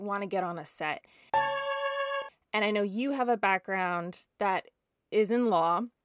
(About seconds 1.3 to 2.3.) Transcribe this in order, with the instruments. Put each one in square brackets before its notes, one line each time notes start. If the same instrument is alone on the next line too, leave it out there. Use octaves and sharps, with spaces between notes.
[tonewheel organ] C#5 [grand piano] A5